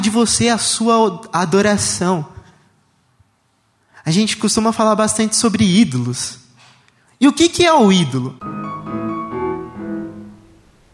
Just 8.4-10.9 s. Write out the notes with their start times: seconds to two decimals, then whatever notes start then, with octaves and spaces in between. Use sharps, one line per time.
8.41 G#2 D#3 D#6
8.64 C#6
8.86 A2 E3 D#6
9.09 C#6
9.30 E2 B2
9.75 G#2 E3